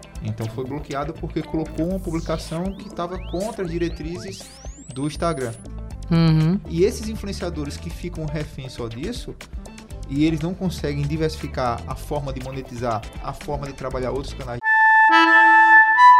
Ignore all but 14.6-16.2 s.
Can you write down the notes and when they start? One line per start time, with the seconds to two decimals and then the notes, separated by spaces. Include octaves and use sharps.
14.64 A5
15.11 E4
15.26 A5
15.97 B5